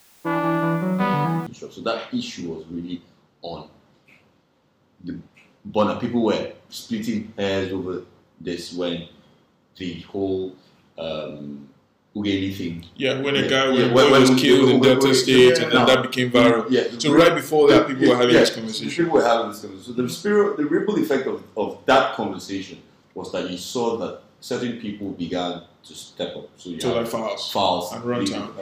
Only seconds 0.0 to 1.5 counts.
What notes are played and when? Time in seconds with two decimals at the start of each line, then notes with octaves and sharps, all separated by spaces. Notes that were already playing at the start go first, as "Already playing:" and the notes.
0.25 E3 D4
0.43 E3
0.62 E3
0.82 F#3
0.99 G3 B3
1.13 D3
1.25 E3